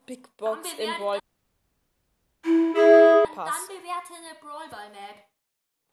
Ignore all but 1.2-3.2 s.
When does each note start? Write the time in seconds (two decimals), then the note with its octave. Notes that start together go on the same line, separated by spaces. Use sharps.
2.45 E4
2.75 E4 G#4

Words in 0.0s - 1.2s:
Big Box Dann im Brawl